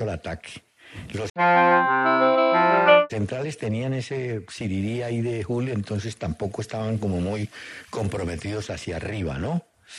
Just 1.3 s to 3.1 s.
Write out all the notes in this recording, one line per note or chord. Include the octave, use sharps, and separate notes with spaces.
F3
C4
C4
C3
E4
C4
E4
F3
G3
D4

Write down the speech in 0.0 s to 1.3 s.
el ataque. Los